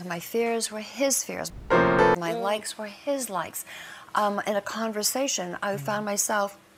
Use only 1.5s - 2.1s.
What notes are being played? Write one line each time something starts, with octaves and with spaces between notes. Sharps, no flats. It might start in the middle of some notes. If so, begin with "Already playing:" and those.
D2 C3 F3 A#3 C#4 A#4 C5
A4 B4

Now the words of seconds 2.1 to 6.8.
My likes were his likes. Um, in a conversation, I found myself